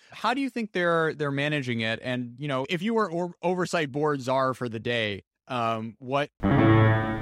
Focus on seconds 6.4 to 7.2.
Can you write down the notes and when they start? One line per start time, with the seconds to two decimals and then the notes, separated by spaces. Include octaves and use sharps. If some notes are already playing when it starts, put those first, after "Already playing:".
6.44 G2
6.51 C#3
6.58 A2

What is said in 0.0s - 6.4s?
How do you think they're they're managing it? And you know, if you were or- oversight board czar for the day, Um, what